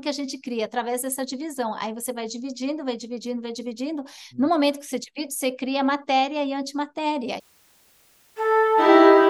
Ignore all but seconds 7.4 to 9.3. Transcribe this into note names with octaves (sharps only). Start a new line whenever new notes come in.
A4
D#4 E4 G4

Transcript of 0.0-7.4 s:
que a gente cria? Através dessa divisão. Aí você vai dividindo, vai dividindo, vai dividindo. No momento que você divide, você cria matéria e antimatéria.